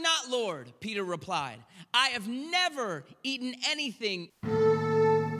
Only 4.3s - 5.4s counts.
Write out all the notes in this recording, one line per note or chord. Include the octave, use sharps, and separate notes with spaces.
A2 D#3 A#3 A4